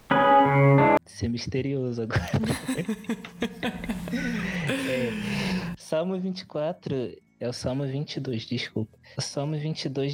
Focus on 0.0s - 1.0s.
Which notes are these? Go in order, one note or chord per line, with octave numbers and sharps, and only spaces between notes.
C#4 G#4 B4
C#3
E3 G#3 D4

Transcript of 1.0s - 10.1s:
ser misterioso agora. É, Salmo 24 é o Salmo 22, desculpa. O Salmo 22